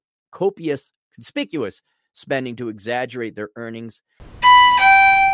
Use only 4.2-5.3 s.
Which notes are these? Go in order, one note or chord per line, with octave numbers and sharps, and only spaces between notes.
B5
G5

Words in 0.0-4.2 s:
copious, conspicuous spending to exaggerate their earnings.